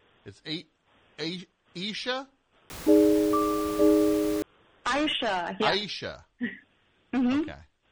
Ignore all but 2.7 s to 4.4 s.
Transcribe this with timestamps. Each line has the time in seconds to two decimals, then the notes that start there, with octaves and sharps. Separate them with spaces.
2.86 D#4 G#4 D5
3.33 D6
3.79 D#4 G#4 D5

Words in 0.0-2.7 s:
it's a, a, Aisha.